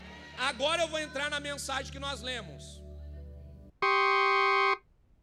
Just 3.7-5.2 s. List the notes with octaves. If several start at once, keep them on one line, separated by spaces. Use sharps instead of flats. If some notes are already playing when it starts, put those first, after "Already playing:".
G4 C6 C#6 D#6